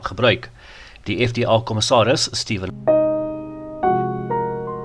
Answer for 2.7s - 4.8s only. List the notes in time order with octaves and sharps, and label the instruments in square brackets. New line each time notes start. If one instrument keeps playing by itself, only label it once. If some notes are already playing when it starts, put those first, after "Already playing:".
Already playing: [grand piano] C3 G#3
D#4 D#5
C3 F3 G#3 F#4 F#5
A#4 A#5
C6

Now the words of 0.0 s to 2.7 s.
gebruik. Die FDA-kommissaris, Steven